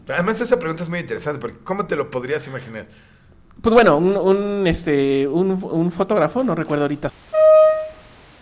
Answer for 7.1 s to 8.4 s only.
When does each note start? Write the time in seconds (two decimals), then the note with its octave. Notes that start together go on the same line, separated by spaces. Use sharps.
7.33 D#5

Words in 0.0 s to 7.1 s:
Además, esa pregunta es muy interesante, porque ¿cómo te lo podrías imaginar? Pues bueno, un, un, este, un, un fotógrafo, no recuerdo ahorita